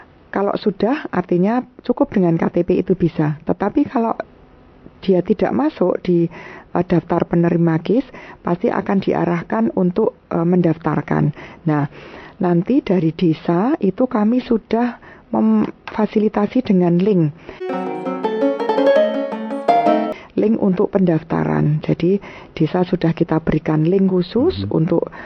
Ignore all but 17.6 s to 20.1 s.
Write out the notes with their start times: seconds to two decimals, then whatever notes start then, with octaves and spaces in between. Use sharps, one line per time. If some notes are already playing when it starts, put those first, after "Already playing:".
Already playing: F#4
17.69 F#3 C4
17.86 D#3
18.05 F#3 C4
18.23 A3 A4
18.41 C#4
18.59 A3 A#4
18.69 A4
18.77 C#4 C5
18.86 C#5
18.95 A3 D#5
19.14 C#4
19.32 A3
19.50 C#4
19.68 D#3 F5
19.86 A3 C4 D#4